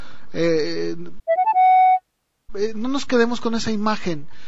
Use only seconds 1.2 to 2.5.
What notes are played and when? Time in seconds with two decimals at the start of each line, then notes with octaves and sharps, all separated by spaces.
1.28 E5
1.37 F#5
1.46 A5
1.54 F#5